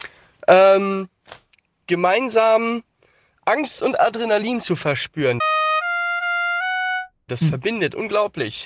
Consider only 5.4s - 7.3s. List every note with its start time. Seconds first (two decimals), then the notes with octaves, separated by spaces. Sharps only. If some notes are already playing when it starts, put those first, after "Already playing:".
Already playing: D#5
5.81 F5
6.21 F5
6.61 F#5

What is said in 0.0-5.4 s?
ähm, gemeinsam Angst und Adrenalin zu verspüren.